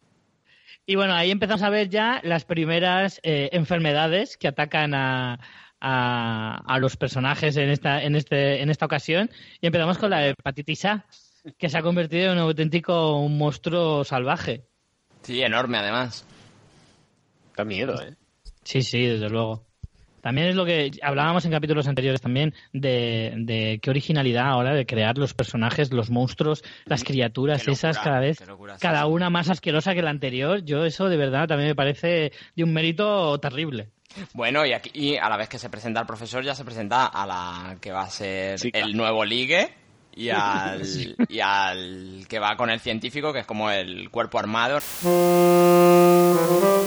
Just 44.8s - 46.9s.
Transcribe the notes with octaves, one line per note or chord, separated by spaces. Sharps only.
F3
E3
F3
G3